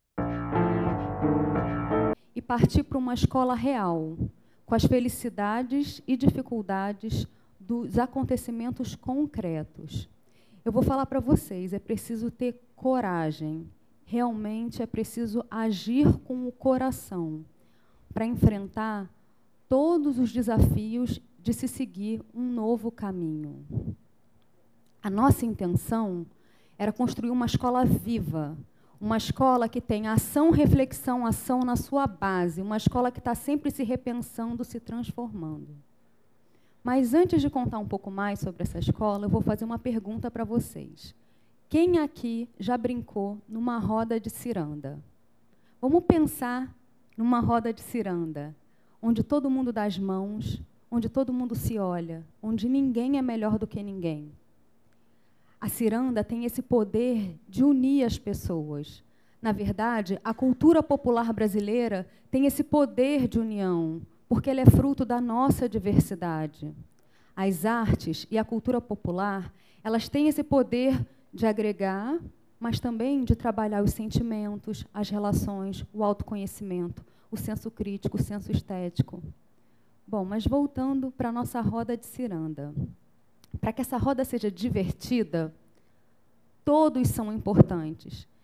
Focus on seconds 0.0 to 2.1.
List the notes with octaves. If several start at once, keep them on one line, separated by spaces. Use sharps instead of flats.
A#1
A2 F3
G1
G2 D#3 A3
A#1
A2 A3 D#4 A4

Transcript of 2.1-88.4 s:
e partir para uma escola real, com as felicidades e dificuldades dos acontecimentos concretos. Eu vou falar para vocês, é preciso ter coragem. Realmente é preciso agir com o coração para enfrentar todos os desafios de se seguir um novo caminho. A nossa intenção era construir uma escola viva, uma escola que tem ação, reflexão, ação na sua base, uma escola que está sempre se repensando, se transformando. Mas antes de contar um pouco mais sobre essa escola, eu vou fazer uma pergunta para vocês. Quem aqui já brincou numa roda de ciranda? Vamos pensar numa roda de ciranda, onde todo mundo dá as mãos, onde todo mundo se olha, onde ninguém é melhor do que ninguém. A ciranda tem esse poder de unir as pessoas. Na verdade, a cultura popular brasileira tem esse poder de união, porque ela é fruto da nossa diversidade. As artes e a cultura popular, elas têm esse poder de agregar, mas também de trabalhar os sentimentos, as relações, o autoconhecimento, o senso crítico, o senso estético. Bom, mas voltando para a nossa roda de ciranda. Para que essa roda seja divertida, todos são importantes.